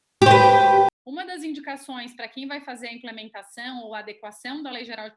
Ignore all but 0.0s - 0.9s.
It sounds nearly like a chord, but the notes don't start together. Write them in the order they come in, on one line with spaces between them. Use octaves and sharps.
G4 C5 B4